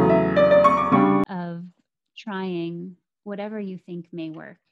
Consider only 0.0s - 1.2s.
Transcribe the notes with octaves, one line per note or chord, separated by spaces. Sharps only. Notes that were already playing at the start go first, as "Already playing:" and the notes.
Already playing: E2 C#3 F#3 A3
E5
D5
D5
C#6
D6
C#3 G3 D4 C#6